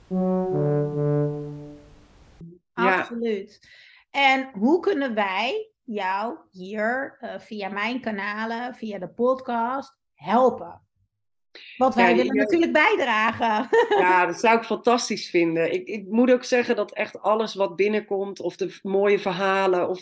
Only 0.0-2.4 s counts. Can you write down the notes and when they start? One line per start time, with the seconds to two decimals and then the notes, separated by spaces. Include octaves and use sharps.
0.11 F#3
0.52 D3
0.94 D3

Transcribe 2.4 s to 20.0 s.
absoluut. En hoe kunnen wij jou hier via mijn kanalen, via de podcast helpen? Want wij willen eh, natuurlijk bijdragen. Ja, dat zou ik fantastisch vinden. Ik, ik, moet ook zeggen dat echt alles wat binnenkomt, of de mooie verhalen, of